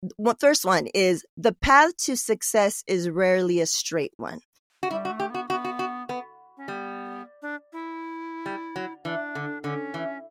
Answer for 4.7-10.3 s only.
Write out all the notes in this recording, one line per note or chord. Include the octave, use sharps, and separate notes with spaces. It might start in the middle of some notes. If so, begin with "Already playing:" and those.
F#4
G3 E4
F#4
A3
G4
B3 F#4
B3 F#4
F#4
F#4
B3
C#4
G3 B3
D4
E4
G3
F#3
E3 D4
D3
D3 C#4
E3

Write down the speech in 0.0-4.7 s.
First one is the path to success is rarely a straight one.